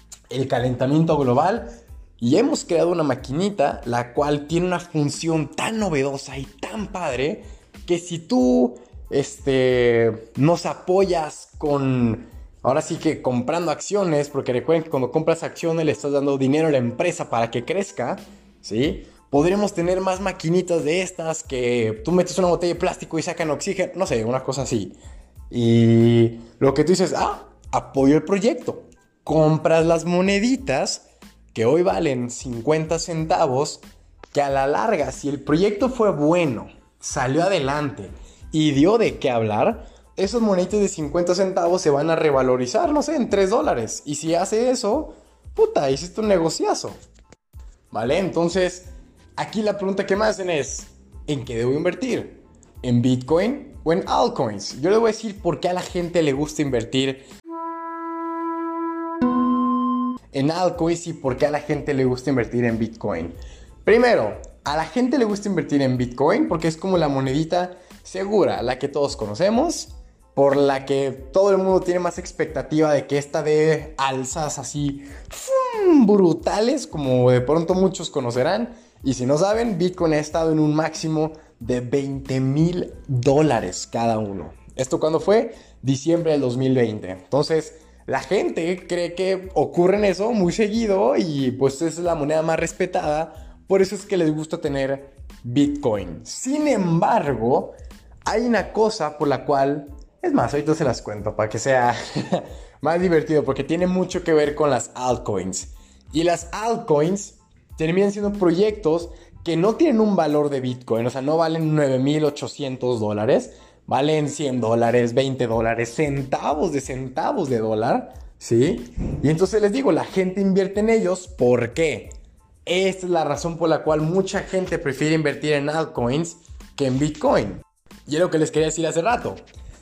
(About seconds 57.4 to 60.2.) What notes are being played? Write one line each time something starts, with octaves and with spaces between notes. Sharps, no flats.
E4
B3 C6